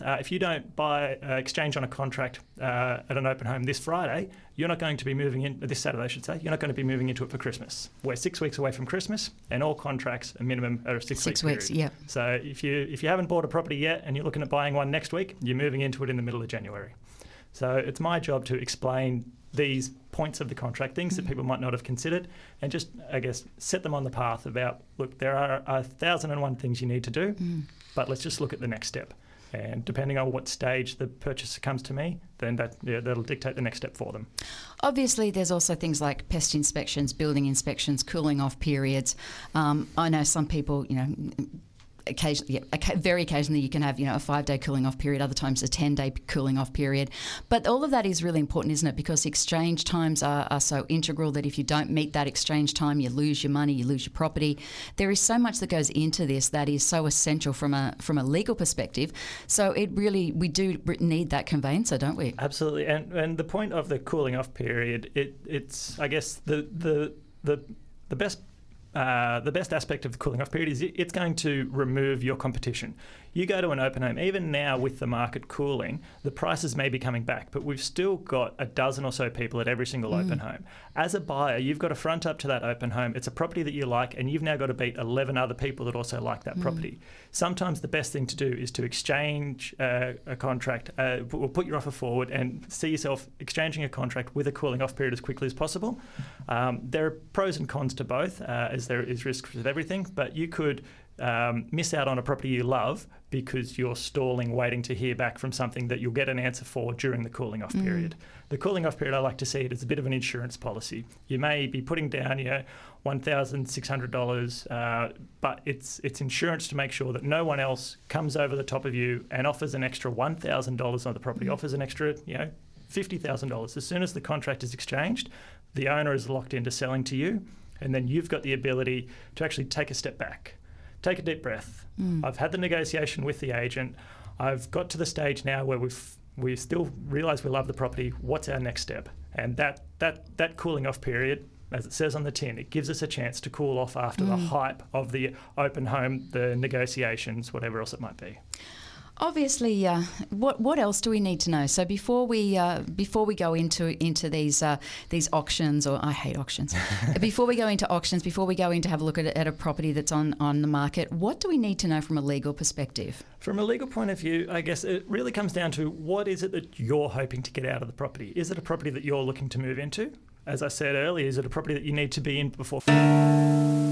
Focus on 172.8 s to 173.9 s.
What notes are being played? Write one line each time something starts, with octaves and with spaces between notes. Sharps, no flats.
D3 A3 A#4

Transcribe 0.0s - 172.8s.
Uh, if you don't buy uh, exchange on a contract uh, at an open home this Friday, you're not going to be moving in, this Saturday, I should say, you're not going to be moving into it for Christmas. We're six weeks away from Christmas, and all contracts, a minimum, are a six, Six week weeks, period. yeah. So if you, if you haven't bought a property yet and you're looking at buying one next week, you're moving into it in the middle of January. So it's my job to explain these points of the contract, things that people might not have considered, and just, I guess, set them on the path about look, there are a thousand and one things you need to do, but let's just look at the next step. And depending on what stage the purchaser comes to me, then that yeah, that'll dictate the next step for them. Obviously, there's also things like pest inspections, building inspections, cooling off periods. Um, I know some people, you know, occasionally, yeah, very occasionally, you can have you know a five day cooling off period. Other times, a ten day cooling off period. But all of that is really important, isn't it? Because exchange times are, are so integral that if you don't meet that exchange time, you lose your money, you lose your property. There is so much that goes into this that is so essential from a from a legal perspective. So it really we do need that conveyancer, don't we? Absolutely, and and the point of the cooling off period, it it's I guess the the the the best. Uh, the best aspect of the cooling off period is it's going to remove your competition. You go to an open home, even now with the market cooling, the prices may be coming back, but we've still got a dozen or so people at every single open home. As a buyer, you've got to front up to that open home. It's a property that you like, and you've now got to beat 11 other people that also like that property. Sometimes the best thing to do is to exchange uh, a contract, uh, or put your offer forward, and see yourself exchanging a contract with a cooling off period as quickly as possible. Um, there are pros and cons to both, uh, as there is risks with everything, but you could um, miss out on a property you love because you're stalling, waiting to hear back from something that you'll get an answer for during the cooling off period. The cooling off period, I like to see it as a bit of an insurance policy. You may be putting down, you know, one thousand six hundred dollars, uh, but it's it's insurance to make sure that no one else comes over the top of you and offers an extra one thousand dollars on the property, offers an extra, you know. $50,000. As soon as the contract is exchanged, the owner is locked into selling to you, and then you've got the ability to actually take a step back take a deep breath. Mm. I've had the negotiation with the agent. I've got to the stage now where we've we still realise we love the property. What's our next step? And that that that cooling off period, as it says on the tin, it gives us a chance to cool off after the mm. hype of the open home, the negotiations, whatever else it might be. Obviously, uh, what what else do we need to know? So before we uh, before we go into into these uh, these auctions, or I hate auctions. before we go into auctions, before we go in to have a look at, at a property that's on on the market, what do we need to know from a legal perspective? From a legal point of view, I guess it really comes down to what is it that you're hoping to get out of the property? Is it a property that you're looking to move into? As I said earlier, is it a property that you need to be in before